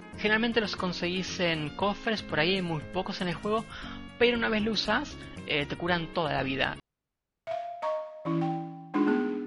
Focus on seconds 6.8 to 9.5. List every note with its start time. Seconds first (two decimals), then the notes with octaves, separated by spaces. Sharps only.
7.47 E5 F5
7.82 D#5 A#5 C#6
8.25 E3 C#4 E4
8.41 G5
8.94 G#3 D4 D#4 F4 G#4
9.07 A3 B3 G#4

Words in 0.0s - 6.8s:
Generalmente los conseguís en cofres, por ahí hay muy pocos en el juego, pero una vez lo usas, eh, te curan toda la vida.